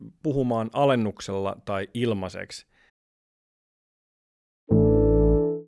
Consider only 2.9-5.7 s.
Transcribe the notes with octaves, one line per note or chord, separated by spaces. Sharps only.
A1 E3 D4 A4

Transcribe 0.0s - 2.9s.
puhumaan alennuksella tai ilmaiseksi,